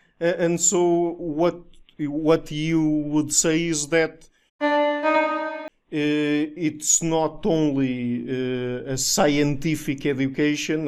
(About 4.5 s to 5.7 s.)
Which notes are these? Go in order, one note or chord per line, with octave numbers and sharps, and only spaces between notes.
D4
D#4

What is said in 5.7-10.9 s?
uh, it's not only uh, a scientific education.